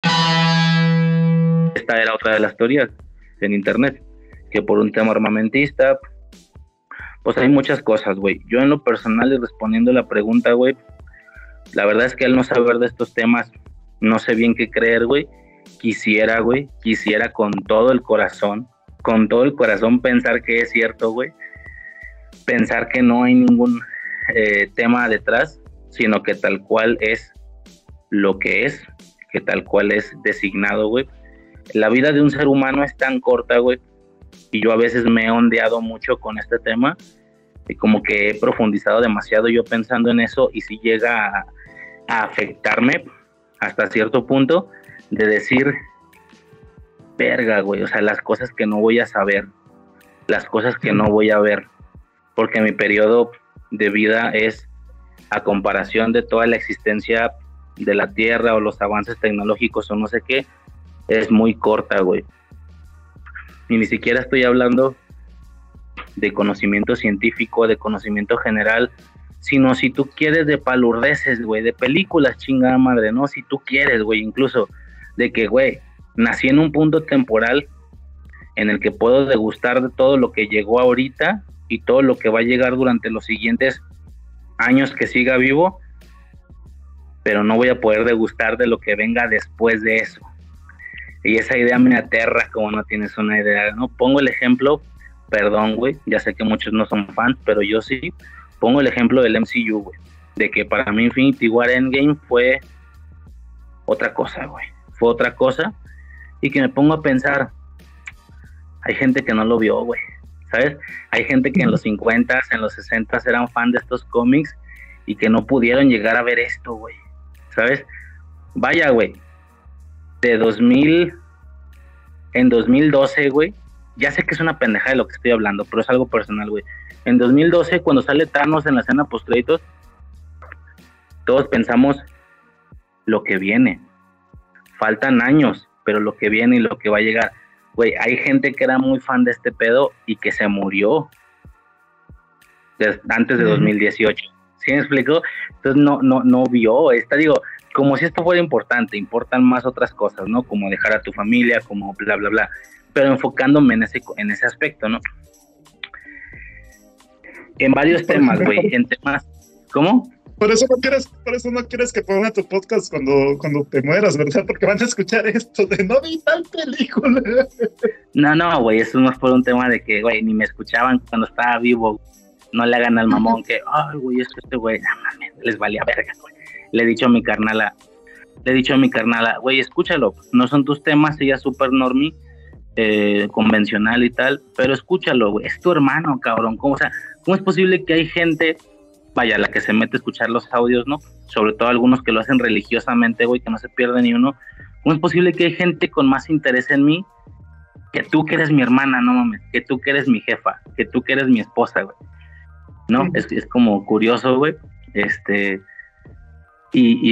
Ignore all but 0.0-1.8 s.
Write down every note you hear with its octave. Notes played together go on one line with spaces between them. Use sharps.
E3 B5